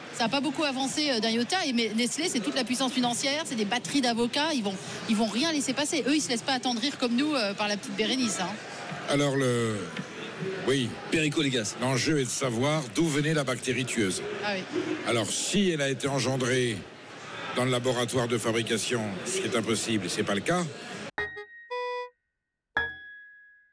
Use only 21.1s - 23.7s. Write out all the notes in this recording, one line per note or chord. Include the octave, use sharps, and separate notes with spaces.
G#4 A#6
G#4
B4
A#4 G#6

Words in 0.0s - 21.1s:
ça n'a pas beaucoup avancé euh, d'un iota. Et mais Nestlé, c'est toute la puissance financière, c'est des batteries d'avocats. Ils vont, ils vont rien laisser passer. Eux, ils se laissent pas attendrir comme nous euh, par la petite Bérénice. hein. Alors le. Oui. Perico Légas. L'enjeu est de savoir d'où venait la bactérie tueuse. Ah oui. Alors, si elle a été engendrée dans le laboratoire de fabrication, ce qui est impossible, c'est pas le cas,